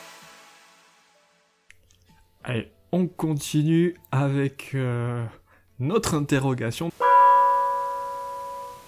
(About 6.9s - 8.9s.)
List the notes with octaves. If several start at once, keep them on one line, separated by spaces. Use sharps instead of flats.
B4 C#5 B5 D6 F#6 G#6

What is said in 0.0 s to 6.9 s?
Allez, on continue avec euh, notre interrogation